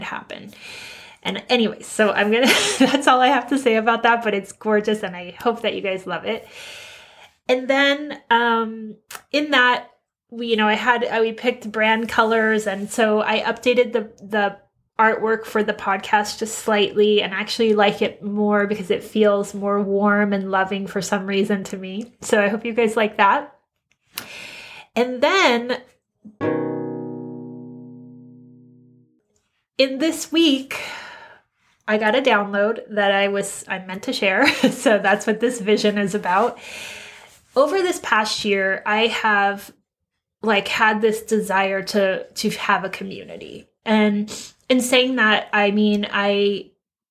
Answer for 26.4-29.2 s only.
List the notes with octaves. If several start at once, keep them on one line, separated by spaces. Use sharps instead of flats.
B2 D#3 C#4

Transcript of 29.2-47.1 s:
in this week, I got a download that I was I meant to share. so that's what this vision is about. Over this past year, I have like had this desire to to have a community. And in saying that, I mean I